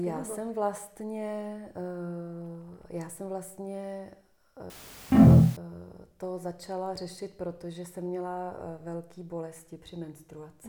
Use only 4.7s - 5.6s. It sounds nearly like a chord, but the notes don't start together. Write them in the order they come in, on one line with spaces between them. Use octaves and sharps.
C4 A3 E3 B2